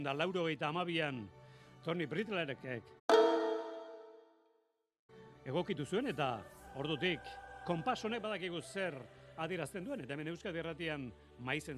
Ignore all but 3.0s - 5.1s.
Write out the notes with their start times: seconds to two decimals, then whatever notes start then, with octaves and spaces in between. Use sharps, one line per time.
3.09 E4 A4 A#4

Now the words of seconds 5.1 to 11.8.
egokitu zuen, eta ordutik, konpas honek badakigu zer adirazten duen, eta hemen Euskadi Erratian maizen